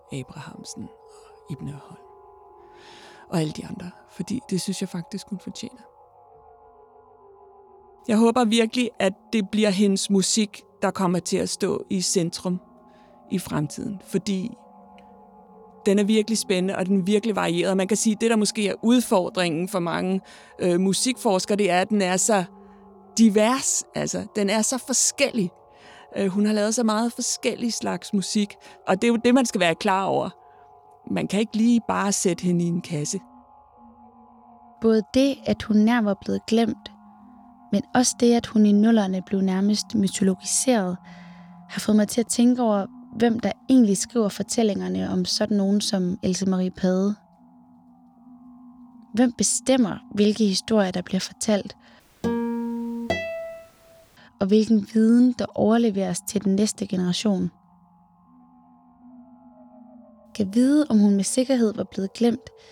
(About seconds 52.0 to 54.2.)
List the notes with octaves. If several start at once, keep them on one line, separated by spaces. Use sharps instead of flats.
A#3
E5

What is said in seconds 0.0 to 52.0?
Abrahamsen og Ibn Holm. Og alle de andre, fordi det synes jeg faktisk, hun fortjener. Jeg håber virkelig, at det bliver hendes musik, der kommer til at stå i centrum i fremtiden, fordi den er virkelig spændende, og den er virkelig varieret. Man kan sige, at det, der måske er udfordringen for mange øh, musikforskere, det er, at den er så divers. Altså, den er så forskellig. Øh, hun har lavet så meget forskellig slags musik, og det er jo det, man skal være klar over. Man kan ikke lige bare sætte hende i en kasse. Både det, at hun nær var blevet glemt, men også det, at hun i nullerne blev nærmest mytologiseret, har fået mig til at tænke over, hvem der egentlig skriver fortællingerne om sådan nogen som Else Marie Pade. Hvem bestemmer, hvilke historier, der bliver fortalt,